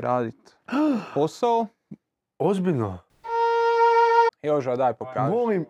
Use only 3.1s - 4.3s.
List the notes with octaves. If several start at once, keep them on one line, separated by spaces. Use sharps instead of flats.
A#4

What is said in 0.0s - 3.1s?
raditi posao. Ozbiljno?